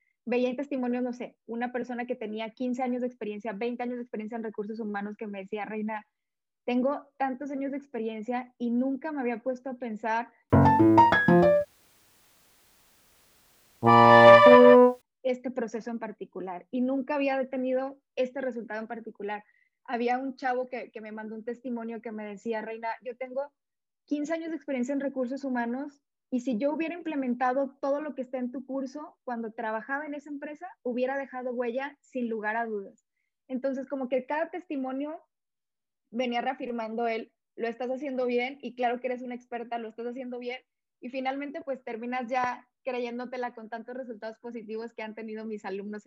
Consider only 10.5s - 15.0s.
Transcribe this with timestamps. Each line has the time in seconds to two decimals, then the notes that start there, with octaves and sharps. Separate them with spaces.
10.53 F#1
10.65 A5
10.79 A2
10.98 A#5
11.12 G#6
11.28 F3
11.42 D5
13.84 A#2 D5 B5
14.46 B3